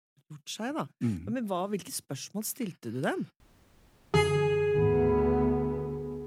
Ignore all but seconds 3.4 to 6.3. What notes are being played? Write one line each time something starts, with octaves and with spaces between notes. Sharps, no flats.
F#2 D3 E3 G#4
D2 G#2 D#3 B3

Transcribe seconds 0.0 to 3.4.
gjort seg, da. Mm. Men hva, hvilke spørsmål stilte du dem?